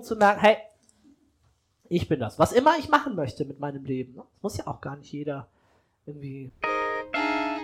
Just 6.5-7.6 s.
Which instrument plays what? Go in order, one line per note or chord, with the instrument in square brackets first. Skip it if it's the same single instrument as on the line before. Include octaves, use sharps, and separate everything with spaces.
[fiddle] D#4 C5 [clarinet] G#4 [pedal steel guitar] A#4 D#5
[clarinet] D4 [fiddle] D#4 G#4 [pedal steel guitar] E5 F5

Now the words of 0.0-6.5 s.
zu merken, hey, ich bin das. Was immer ich machen möchte mit meinem Leben. Ne? Das muss ja auch gar nicht jeder irgendwie,